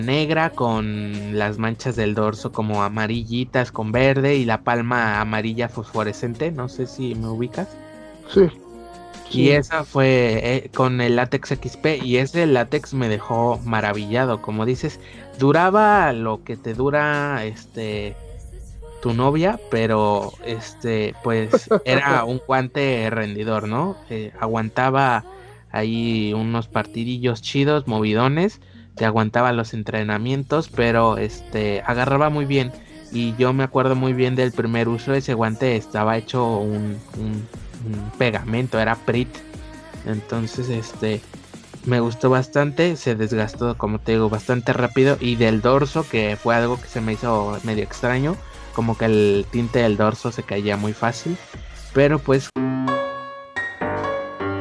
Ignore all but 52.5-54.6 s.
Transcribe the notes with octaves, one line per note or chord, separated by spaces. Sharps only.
C3
C#5
A#6
G1
C#5
G2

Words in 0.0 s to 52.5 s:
negra con las manchas del dorso como amarillitas con verde y la palma amarilla fosforescente. No sé si me ubicas. Sí. Y esa fue eh, con el látex XP y ese látex me dejó maravillado. Como dices, duraba lo que te dura este tu novia, pero este pues era un guante rendidor, ¿no? Eh, aguantaba ahí unos partidillos chidos, movidones te aguantaba los entrenamientos, pero este agarraba muy bien. Y yo me acuerdo muy bien del primer uso ese guante, estaba hecho un, pegamento, era Prit. Entonces, este me gustó bastante, se desgastó, como te digo, bastante rápido. Y del dorso, que fue algo que se me hizo medio extraño, como que el tinte del dorso se caía muy fácil. Pero pues